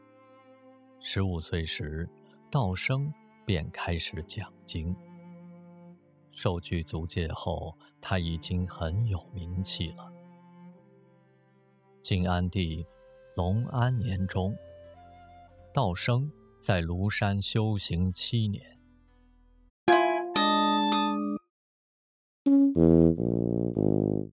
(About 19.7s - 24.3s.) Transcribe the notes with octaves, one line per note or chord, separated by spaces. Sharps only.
E4 F4 G#5
G#3 D4 D#5 A5
D#6
C#4
E2
A#1
G#1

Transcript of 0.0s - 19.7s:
十五岁时，道生便开始讲经。受具足戒后，他已经很有名气了。晋安帝隆安年中。道生在庐山修行七年。